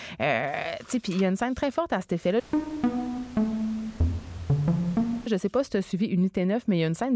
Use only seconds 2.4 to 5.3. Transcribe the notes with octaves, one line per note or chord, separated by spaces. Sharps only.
D#4
B3
A3
F2
D3
F3
A#3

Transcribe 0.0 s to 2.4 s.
euh, tu sais, puis il y a une scène très forte à cet effet-là.